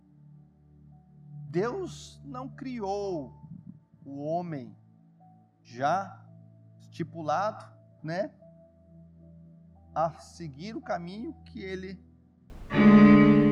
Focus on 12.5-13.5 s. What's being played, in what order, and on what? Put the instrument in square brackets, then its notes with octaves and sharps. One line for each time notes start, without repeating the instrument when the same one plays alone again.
[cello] D3 A3 [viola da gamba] G#3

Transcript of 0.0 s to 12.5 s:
Deus não criou o homem já estipulado, né, a seguir o caminho que ele